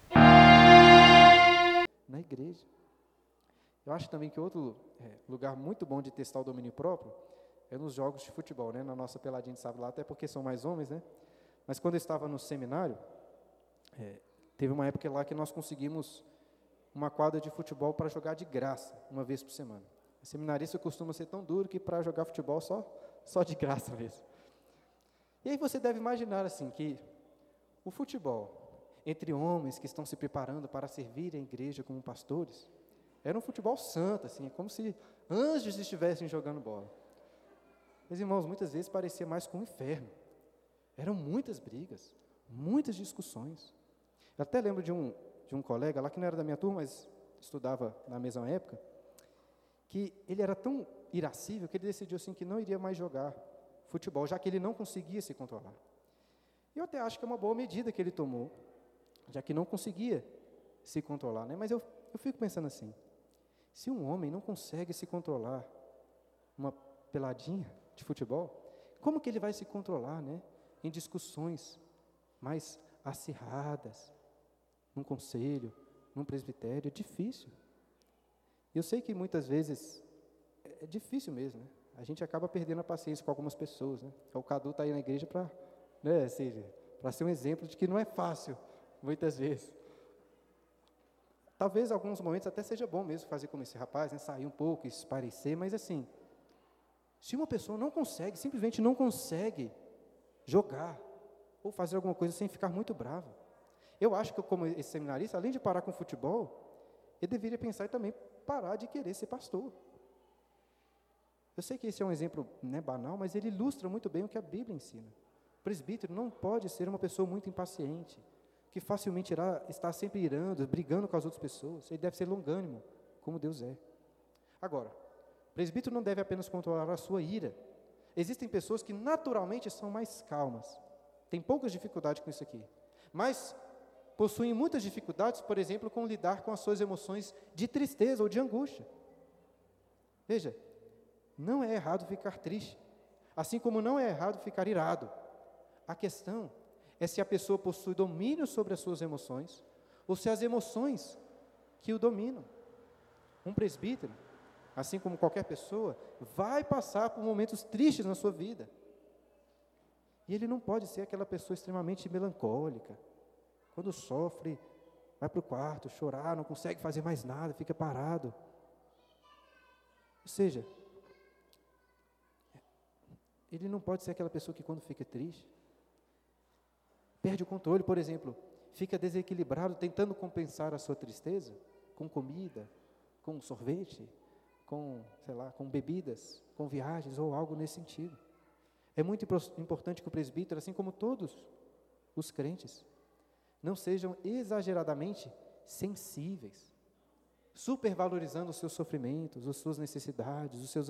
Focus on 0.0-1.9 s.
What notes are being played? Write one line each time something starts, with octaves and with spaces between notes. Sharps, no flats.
D#2 A#2 F4 E5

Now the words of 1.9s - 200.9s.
na igreja. Eu acho também que outro é, lugar muito bom de testar o domínio próprio é nos jogos de futebol, né? Na nossa peladinha de sábado lá, até porque são mais homens, né? Mas quando eu estava no seminário, é, teve uma época lá que nós conseguimos uma quadra de futebol para jogar de graça, uma vez por semana. O seminarista costuma ser tão duro que para jogar futebol só, só de graça mesmo. E aí você deve imaginar assim que o futebol entre homens que estão se preparando para servir a igreja como pastores era um futebol santo, assim, é como se anjos estivessem jogando bola. Meus irmãos, muitas vezes parecia mais com o inferno. Eram muitas brigas, muitas discussões. Eu até lembro de um, de um colega lá que não era da minha turma, mas estudava na mesma época, que ele era tão irascível que ele decidiu assim que não iria mais jogar futebol, já que ele não conseguia se controlar. Eu até acho que é uma boa medida que ele tomou, já que não conseguia se controlar, né? Mas eu, eu fico pensando assim: se um homem não consegue se controlar uma peladinha de futebol, como que ele vai se controlar, né? Em discussões mais acirradas, num conselho, num presbitério, é difícil. Eu sei que muitas vezes é, é difícil mesmo, né? A gente acaba perdendo a paciência com algumas pessoas. Né? O Cadu está aí na igreja para né, assim, ser um exemplo de que não é fácil, muitas vezes. Talvez em alguns momentos até seja bom mesmo fazer como esse rapaz, né, sair um pouco, esparecer, mas assim, se uma pessoa não consegue, simplesmente não consegue jogar ou fazer alguma coisa sem ficar muito bravo, eu acho que como esse seminarista, além de parar com o futebol, ele deveria pensar também parar de querer ser pastor. Eu sei que esse é um exemplo né, banal, mas ele ilustra muito bem o que a Bíblia ensina. O presbítero não pode ser uma pessoa muito impaciente, que facilmente irá estar sempre irando, brigando com as outras pessoas. Ele deve ser longânimo, como Deus é. Agora, o presbítero não deve apenas controlar a sua ira. Existem pessoas que naturalmente são mais calmas. Tem poucas dificuldades com isso aqui. Mas possuem muitas dificuldades, por exemplo, com lidar com as suas emoções de tristeza ou de angústia. Veja, não é errado ficar triste, assim como não é errado ficar irado. A questão é se a pessoa possui domínio sobre as suas emoções ou se as emoções que o dominam. Um presbítero, assim como qualquer pessoa, vai passar por momentos tristes na sua vida. E ele não pode ser aquela pessoa extremamente melancólica, quando sofre, vai para o quarto chorar, não consegue fazer mais nada, fica parado. Ou seja, ele não pode ser aquela pessoa que quando fica triste, perde o controle, por exemplo, fica desequilibrado tentando compensar a sua tristeza com comida, com sorvete, com, sei lá, com bebidas, com viagens ou algo nesse sentido. É muito importante que o presbítero, assim como todos os crentes, não sejam exageradamente sensíveis, supervalorizando os seus sofrimentos, as suas necessidades, os seus